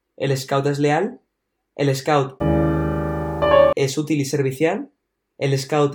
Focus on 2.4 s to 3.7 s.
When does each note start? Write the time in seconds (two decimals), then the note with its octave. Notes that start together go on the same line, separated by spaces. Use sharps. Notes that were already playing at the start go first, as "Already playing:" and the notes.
Already playing: D#2 C#3 E3 G#3 D5
3.42 D5
3.51 C#5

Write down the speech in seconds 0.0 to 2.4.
el Scout es leal, el Scout